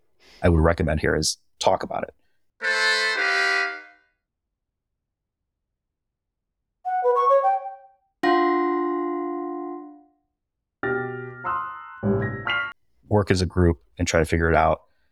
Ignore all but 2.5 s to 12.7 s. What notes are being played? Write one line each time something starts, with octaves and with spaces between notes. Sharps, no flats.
A3 A4 B4 C5
D#4 G4 B4 C#5 F5
F#5
B4
C#6
C#5
G5
D4 F4 F5 F#5 C6 A#6
B2 G4 F6 A6 A#6
A5 A#5 C6 D#6 E6 F#6
A1 G2 C3 G3
G#6 A#6
A5 C#6 F6 B6 C7 F7